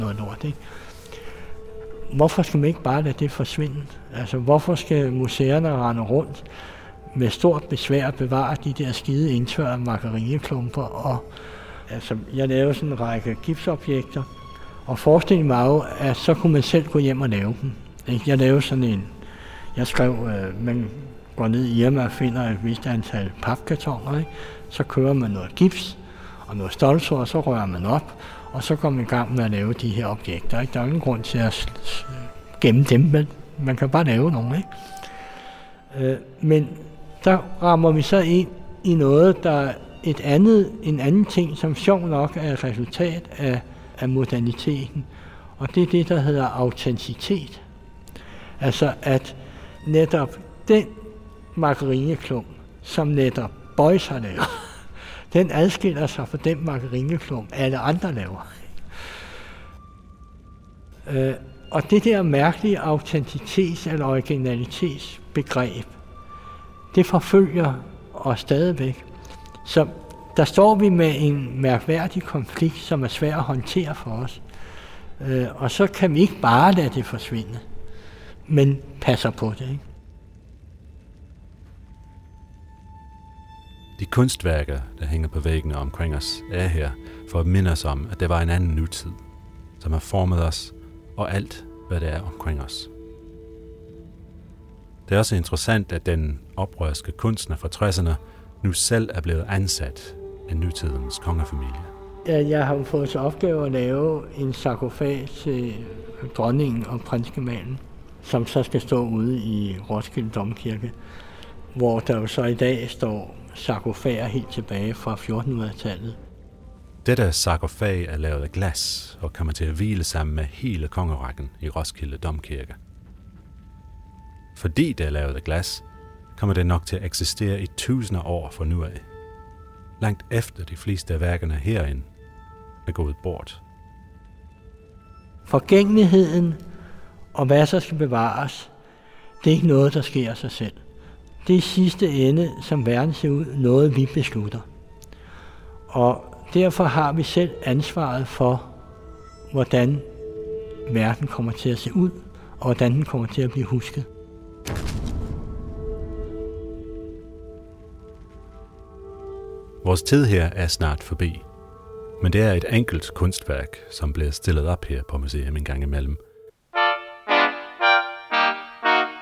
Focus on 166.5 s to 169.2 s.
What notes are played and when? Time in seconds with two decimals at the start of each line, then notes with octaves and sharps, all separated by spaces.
166.75 F4 A4 D5
167.27 G#3 B3 D4 F4
167.79 F4 A#4 D5 G5
168.31 G3 A#3 D#4 G4
168.83 A#3 D#4 F#4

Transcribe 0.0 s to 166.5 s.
noget lort. Ikke? hvorfor skal man ikke bare lade det forsvinde? Altså, hvorfor skal museerne rende rundt med stort besvær bevare de der skide indtørrede margarineklumper. Og, altså, jeg lavede sådan en række gipsobjekter, og forestillingen var jo, at så kunne man selv gå hjem og lave dem. Jeg lavede sådan en, jeg skrev, øh, man går ned i Irma og finder et vist antal papkartoner, ikke? så kører man noget gips og noget stolsord, og så rører man op, og så går man i gang med at lave de her objekter. Ikke? Der er ingen grund til at gemme dem, men man kan bare lave nogle. Ikke? Øh, men der rammer vi så ind i noget, der er et andet, en anden ting, som sjov nok er et resultat af, af moderniteten. Og det er det, der hedder autenticitet. Altså at netop den margarineklump, som netop Boys har lavet, den adskiller sig fra den margarineklump, alle andre laver. Øh, og det der mærkelige autentitets- eller originalitetsbegreb, det forfølger os stadigvæk. Så der står vi med en mærkværdig konflikt, som er svær at håndtere for os. Øh, og så kan vi ikke bare lade det forsvinde, men passer på det. Ikke? De kunstværker, der hænger på væggene omkring os, er her for at minde os om, at det var en anden nutid, som har formet os og alt, hvad det er omkring os. Det er også interessant, at den oprørske kunstner fra 60'erne nu selv er blevet ansat af nutidens kongefamilie. Ja, jeg har fået til opgave at lave en sarkofag til dronningen og prinsgemalen, som så skal stå ude i Roskilde Domkirke, hvor der jo så i dag står sarkofager helt tilbage fra 1400-tallet. Dette sarkofag er lavet af glas og kommer til at hvile sammen med hele kongerækken i Roskilde Domkirke. Fordi det er lavet af glas, kommer det nok til at eksistere i tusinder år fra nu af. Langt efter de fleste af værkerne herinde er gået bort. Forgængeligheden og hvad så skal bevares, det er ikke noget, der sker af sig selv. Det er sidste ende, som verden ser ud, noget vi beslutter. Og derfor har vi selv ansvaret for, hvordan verden kommer til at se ud, og hvordan den kommer til at blive husket. Vores tid her er snart forbi, men det er et enkelt kunstværk, som bliver stillet op her på museet en gang imellem,